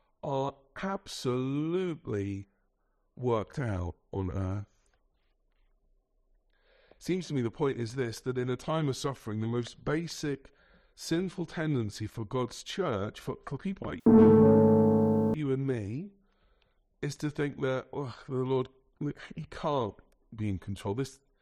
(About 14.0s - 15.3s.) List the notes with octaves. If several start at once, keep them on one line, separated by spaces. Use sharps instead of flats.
G#2 A3
D#3
C#4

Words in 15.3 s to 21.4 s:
you and me, is to think that oh, the Lord, He can't be in control. This